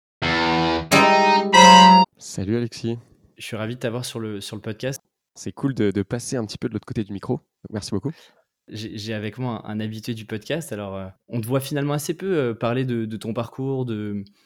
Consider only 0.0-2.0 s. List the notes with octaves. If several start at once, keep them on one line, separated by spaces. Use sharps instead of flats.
E2
G3 G#3 D#4 E4
F3 F#3 C5 A#5 B5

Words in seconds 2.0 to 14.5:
Salut Alexis. Je suis ravi de t'avoir sur le, sur le podcast. C'est cool de, passer un petit peu de l'autre côté du micro. merci beaucoup. J'ai avec moi un, habitué du podcast. Alors, euh, on te voit finalement assez peu euh, parler de, ton parcours, de,